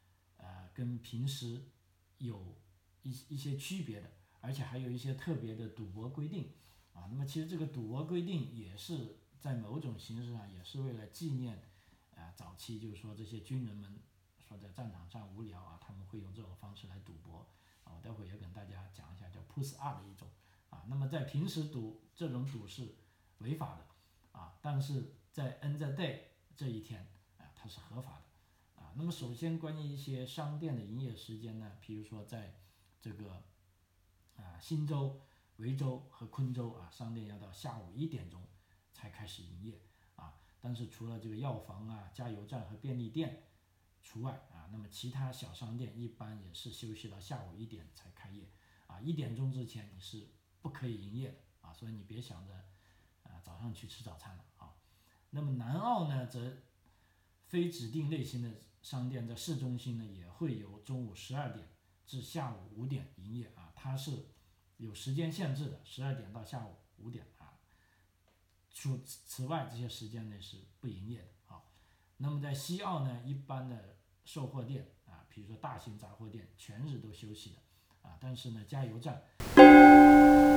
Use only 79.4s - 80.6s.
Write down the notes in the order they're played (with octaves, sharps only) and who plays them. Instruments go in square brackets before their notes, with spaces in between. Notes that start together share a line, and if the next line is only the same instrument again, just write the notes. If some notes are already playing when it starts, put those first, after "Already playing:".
[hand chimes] D4 F#4 C5 G5